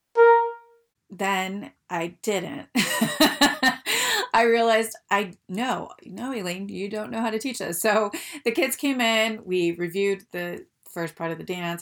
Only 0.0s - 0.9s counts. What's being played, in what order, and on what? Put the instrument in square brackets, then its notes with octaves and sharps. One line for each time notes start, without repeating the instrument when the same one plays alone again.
[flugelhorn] A#4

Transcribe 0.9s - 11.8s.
then I didn't. I realized I no, no, Aileen, you don't know how to teach this. So the kids came in, we reviewed the first part of the dance.